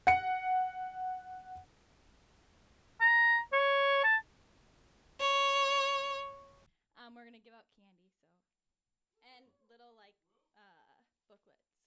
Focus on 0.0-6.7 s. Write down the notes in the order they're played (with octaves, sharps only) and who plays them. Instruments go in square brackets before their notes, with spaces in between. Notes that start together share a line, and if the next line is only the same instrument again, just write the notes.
[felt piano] F#5 C#7
[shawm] A#5
C#5
A5
[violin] C#5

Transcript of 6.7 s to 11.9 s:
um, we're gonna give out candy. So, and little like uh, booklets